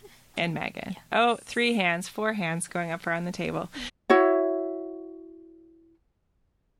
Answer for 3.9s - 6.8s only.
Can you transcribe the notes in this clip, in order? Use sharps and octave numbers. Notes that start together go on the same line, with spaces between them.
E4 F#4 C#5